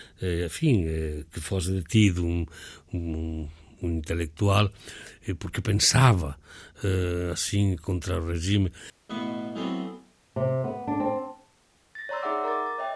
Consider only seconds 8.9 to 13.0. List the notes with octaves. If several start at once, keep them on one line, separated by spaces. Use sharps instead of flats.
A1 B2 B3 B4 C#6
E3 F#3 A3 B3 C4
C3
B3
D4
C4
A6 A#6
C#5 D5 A#5 C6 E6
D#4 G#4 E5 F#5 D6 E6
A#4 A#5 D6 A6
A6
C#5 D#5 E5 G5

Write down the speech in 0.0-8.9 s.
eh, enfim, eh, que fosse detido um, um, um intelectual, eh, porque pensava assim contra o regime.